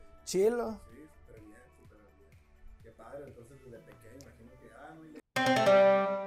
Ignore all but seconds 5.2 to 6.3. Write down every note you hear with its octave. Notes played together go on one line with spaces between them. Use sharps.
C4
C4
A3
G3